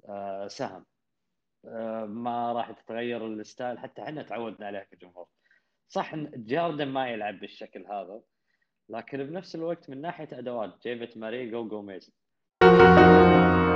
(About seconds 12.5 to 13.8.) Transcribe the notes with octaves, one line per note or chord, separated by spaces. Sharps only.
F3 F#4 A#4
F2 F#4 A#4
F3 D#4 F#4
F3
F2